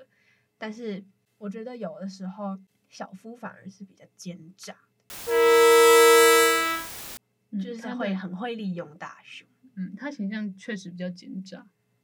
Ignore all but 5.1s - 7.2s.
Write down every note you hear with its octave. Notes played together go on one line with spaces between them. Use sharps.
E4 A#4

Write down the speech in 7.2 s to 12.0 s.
嗯、就是他会很会利用大雄。嗯，他形象确实比较奸诈。